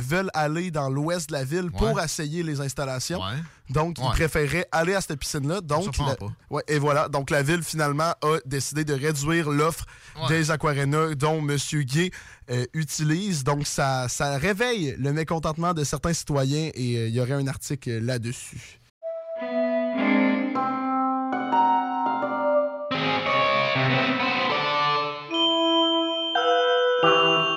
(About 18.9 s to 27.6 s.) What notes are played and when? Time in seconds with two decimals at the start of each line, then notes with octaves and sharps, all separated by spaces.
19.03 E5
19.37 B3
19.93 G#3 A#3 C4 D4
20.55 C4
21.32 F#5
21.52 A#5
22.06 F5
22.22 D5
22.91 C4 G#4
23.26 C#5 D#5
23.75 C3
23.90 B3 C4
24.20 B3 C5
24.50 A4 D5
25.31 E4 D#7 G7
26.35 B4 F5 E6 G6
27.03 E3 G4 C#6 F7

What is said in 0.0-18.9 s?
veulent aller dans l'ouest de la ville pour essayer les installations. Donc, ils préféreraient aller à cette piscine-là. Donc, et voilà. Donc, la ville, finalement, a décidé de réduire l'offre des Aquarenas dont M. Gay euh, utilise. Donc, ça, ça réveille le mécontentement de certains citoyens et euh, il y aurait un article là-dessus.